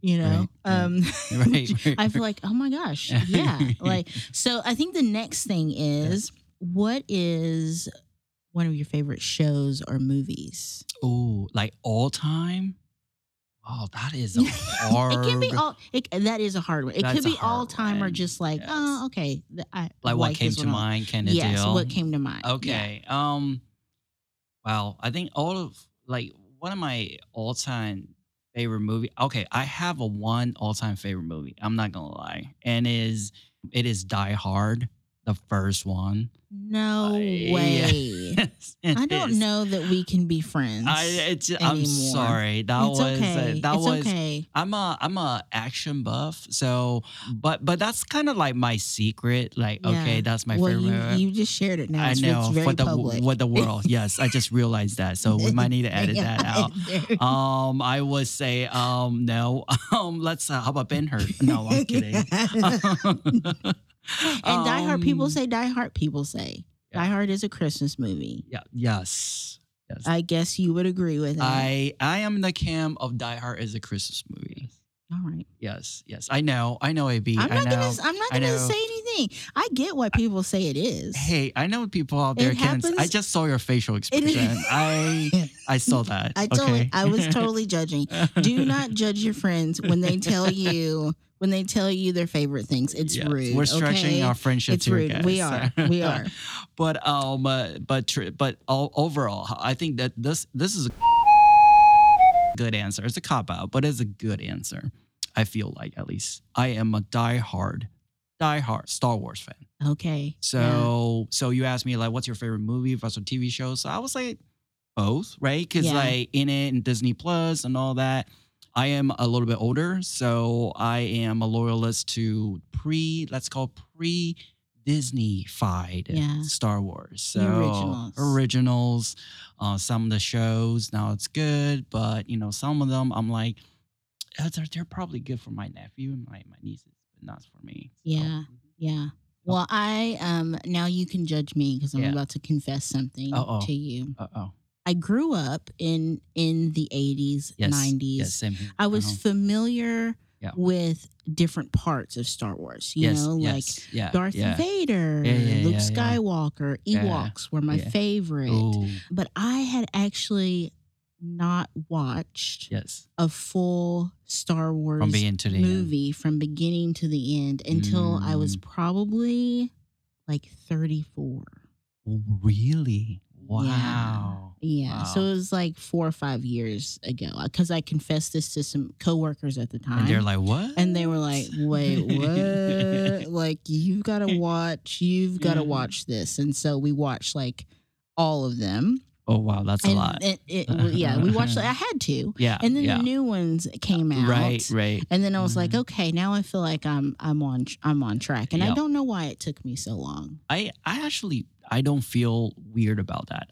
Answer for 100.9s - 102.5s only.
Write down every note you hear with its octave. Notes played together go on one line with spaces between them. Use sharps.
A#5
G#5
F#5
F5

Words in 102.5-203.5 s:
good answer. It's a cop out, but it's a good answer. I feel like at least I am a diehard, diehard Star Wars fan. Okay. So so you asked me like, what's your favorite movie versus TV show? So I would say both, right? Because Yeah. like in it and Disney Plus and all that. I am a little bit older, so I am a loyalist to pre, let's call pre Disney-fied Yeah. Star Wars. So The originals. originals, uh, some of the shows. Now it's good, but you know, some of them I'm like, "Uh, they're, they're probably good for my nephew and my, my nieces, but not for me. So, Yeah. Yeah. Well, I um now you can judge me because I'm Yeah. about to confess something Uh-oh. to you. Uh oh. I grew up in in the 80s, Yes. 90s. Yes. Same here. I was Uh-huh. familiar Yeah. with different parts of Star Wars. You yes. know, like yes. yeah. Darth yeah. Vader, Luke. Skywalker. Ewoks were my favorite. Ooh, But I had actually not watched yes. a full Star Wars From the end. movie from beginning to the end until I was Mm. probably like 34. Oh, really? Wow. Yeah. Wow. So it was like four or five years ago because I confessed this to some coworkers at the time. And they're like, what? And they were like, wait, what? like, you've got to watch, you've got to watch this. And so we watched like all of them. oh, wow. That's and a lot. It, it, yeah, we watched, I had to. yeah. And then yeah. the new ones came out. Right. Right. And then I was like, Mhm. okay, now I feel like I'm I'm on I'm on track, and I don't know why it took me so long. I, I actually I don't feel weird about that.